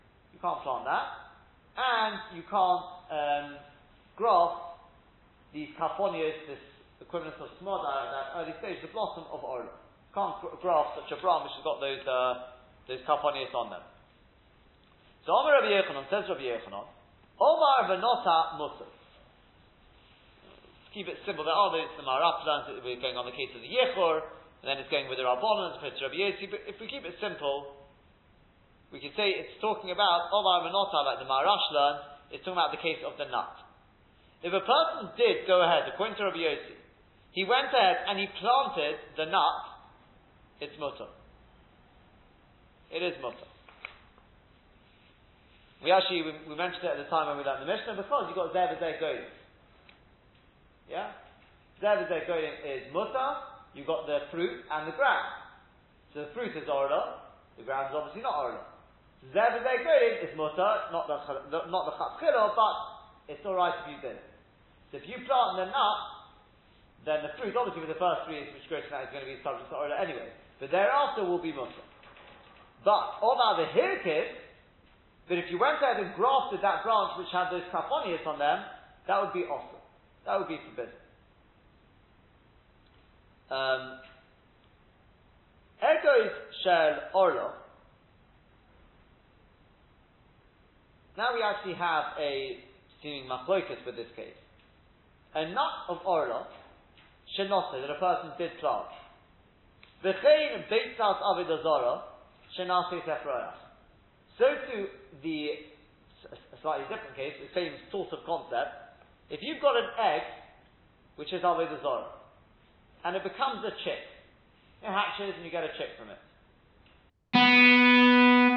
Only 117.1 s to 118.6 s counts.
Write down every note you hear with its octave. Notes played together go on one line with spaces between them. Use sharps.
B3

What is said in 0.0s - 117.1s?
You can't plant that, and you can't um, graft these carponios, this equivalent of smoda at that early stage, the blossom of orla. Can't gr- graft such a branch which has got those uh, those carponios on them. So Omar Rabbi Yochanan says Rabbi Yochanan, Omar v'nota musa. Keep it simple. There are those the Maraplan, we're going on the case of the Yechor, and then it's going with the Rabbanon, it's Rabbi Yossi, but if we keep it simple, we can say it's talking about Omar v'nota, like the Marash learns, it's talking about the case of the nut. If a person did go ahead, according to Rabbi Yossi, he went ahead and he planted the nut, it's mutter. It is mutter. We actually, we, we mentioned it at the time when we learned the Mishnah, because you've got Zev Zeh Goyim. Yeah? Zev Zeh Goyim is mutter, you've got the fruit and the ground. So the fruit is orla, the ground is obviously not orla. Zev Zeh Goyim is mutter, not the, not the chatzchila, but it's alright if you did it. So if you plant the nut, then the fruit, obviously with the first three which grows from is going to be subject to orla anyway. But thereafter will be mutter. But, about the hirkid, but if you went ahead and grafted that branch which had those kaponius on them, that would be awesome. That would be forbidden. Um, Egois shel orlo. Now we actually have a seeming machlokas with this case. A nut of orlo, shenose, that a person did plant. V'chein beitzas avidazora, shenase tefroyach. So to the slightly different case, the same sort of concept. If you've got an egg, which is Avodah Zorah, and it becomes a chick, it hatches and you get a chick from it.